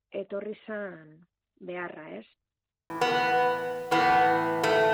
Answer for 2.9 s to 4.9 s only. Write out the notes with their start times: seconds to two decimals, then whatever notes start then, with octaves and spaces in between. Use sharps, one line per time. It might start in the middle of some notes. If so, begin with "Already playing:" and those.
Already playing: A2 E3
3.01 B3
3.91 A2 E3 B3
4.63 A3